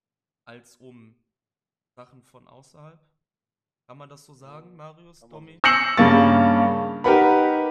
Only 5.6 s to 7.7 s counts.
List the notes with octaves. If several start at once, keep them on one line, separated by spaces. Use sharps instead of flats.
E6 G6 A#6 C7 C#7 F#7
G2 C#3 A#3 C#6 A6
D#4 G4 A#4 B4 F#5 B5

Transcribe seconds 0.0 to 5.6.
als um Sachen von außerhalb. Kann man das so sagen, Ja, Marius, Kann man Tommy?